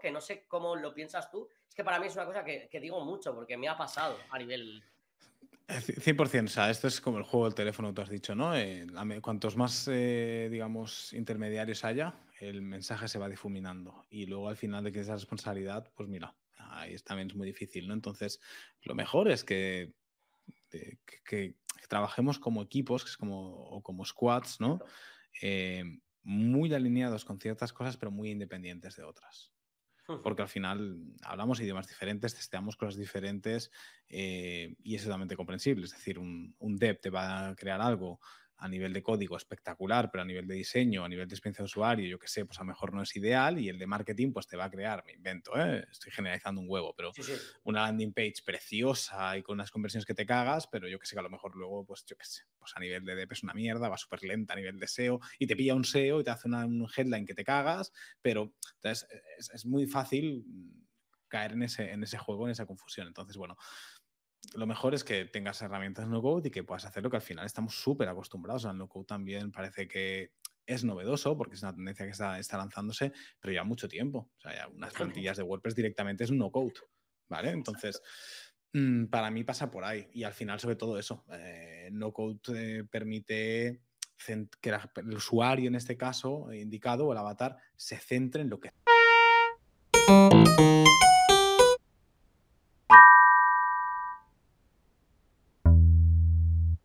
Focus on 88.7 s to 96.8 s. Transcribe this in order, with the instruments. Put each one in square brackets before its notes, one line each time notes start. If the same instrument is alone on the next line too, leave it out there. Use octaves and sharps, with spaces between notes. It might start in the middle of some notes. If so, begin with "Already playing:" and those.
[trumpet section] A#4
[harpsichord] A#4
G3
A1
D#5
D#3
C6
F#5
G4
B4
[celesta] A5 B5 D6 G6 A#6
[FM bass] E2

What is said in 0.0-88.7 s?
Que no sé cómo lo piensas tú. Es que para mí es una cosa que, digo mucho porque me ha pasado a nivel... 100%, eh, o sea, esto es como el juego del teléfono, tú has dicho, ¿no? Eh, cuantos más, eh, digamos, intermediarios haya, el mensaje se va difuminando. Y luego al final de que esa responsabilidad, pues mira, ahí también es muy difícil, ¿no? Entonces, lo mejor es que que, trabajemos como equipos, que es como, o como squads, ¿no? Eh, muy alineados con ciertas cosas, pero muy independientes de otras. Porque al final hablamos idiomas diferentes, testeamos cosas diferentes eh, y es totalmente comprensible. Es decir, un, un dev te va a crear algo a nivel de código espectacular, pero a nivel de diseño, a nivel de experiencia de usuario, yo que sé, pues a lo mejor no es ideal y el de marketing pues te va a crear, me invento, ¿eh? estoy generalizando un huevo, pero una landing page preciosa y con unas conversiones que te cagas, pero yo que sé que a lo mejor luego, pues yo que sé, pues a nivel de DP es una mierda, va súper lenta a nivel de SEO y te pilla un SEO y te hace una, un headline que te cagas, pero entonces es, es muy fácil caer en ese, en ese juego, en esa confusión. Entonces, bueno, lo mejor es que tengas herramientas no code y que puedas hacer lo que al final estamos súper acostumbrados. al no code también parece que es novedoso porque es una tendencia que está, está lanzándose, pero ya mucho tiempo. O sea, ya unas plantillas de WordPress directamente es no code. ¿Vale? Entonces, mm, para mí pasa por ahí. Y al final, sobre todo eso, eh, no code eh, permite que el usuario, en este caso, indicado, o el avatar, se centre en lo que